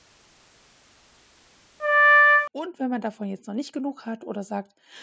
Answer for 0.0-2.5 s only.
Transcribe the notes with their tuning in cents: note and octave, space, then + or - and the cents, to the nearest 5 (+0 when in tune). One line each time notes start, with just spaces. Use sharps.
D5 +0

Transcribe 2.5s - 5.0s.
Und wenn man davon jetzt noch nicht genug hat oder sagt,